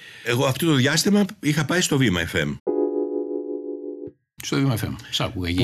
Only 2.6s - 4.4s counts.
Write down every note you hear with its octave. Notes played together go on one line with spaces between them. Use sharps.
D4 F4 F#4 G#4 B4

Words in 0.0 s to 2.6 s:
Εγώ αυτό το διάστημα είχα πάει στο Βήμα FM.